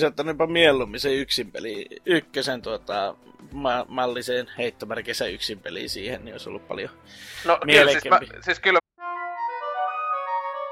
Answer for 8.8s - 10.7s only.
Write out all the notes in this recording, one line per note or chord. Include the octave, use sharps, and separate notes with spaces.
F4
B5
A#5
B4
D5
F#5
D#6
C#5
A#5
C#5
D5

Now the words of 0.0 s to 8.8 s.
ottanut jopa mieluummin se yksin peli, ykkösen tuota, ma- malliseen heittomerkissä yksin peli siihen, niin olisi ollut paljon No kyllä, siis, mä, siis kyllä